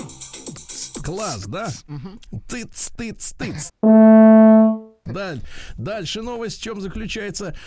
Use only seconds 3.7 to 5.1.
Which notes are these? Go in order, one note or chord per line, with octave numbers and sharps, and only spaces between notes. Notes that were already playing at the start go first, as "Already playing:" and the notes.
A3